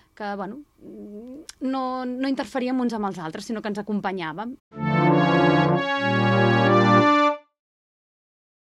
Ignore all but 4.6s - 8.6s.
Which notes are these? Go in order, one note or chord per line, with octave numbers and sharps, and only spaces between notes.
E2 D3 F3 A3 A4
C#4 C#5
C#4 C#5
A#2 G3
D4 D5